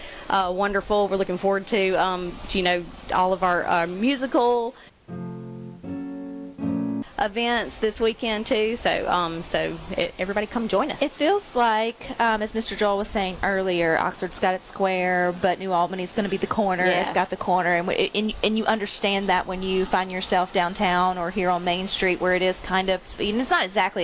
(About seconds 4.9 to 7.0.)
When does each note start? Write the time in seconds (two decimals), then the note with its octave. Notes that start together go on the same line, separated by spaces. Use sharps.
5.08 C3 F3 A3
5.83 F#3 A#3 C#4 A4 C#5
6.58 A#2 F3 A3 C#4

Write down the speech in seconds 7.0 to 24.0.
events this weekend too. So um, so it, everybody come join us. It feels like, um, as Mr. Joel was saying earlier, Oxford's got its square, but New Albany's going to be the corner. Yes. It's got the corner, and, w- and and you understand that when you find yourself downtown or here on Main Street, where it is kind of, and it's not exactly